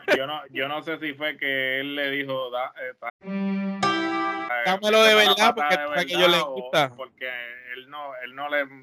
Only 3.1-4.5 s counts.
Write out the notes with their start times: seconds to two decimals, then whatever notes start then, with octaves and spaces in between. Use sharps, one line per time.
3.23 G3
3.83 E4 G4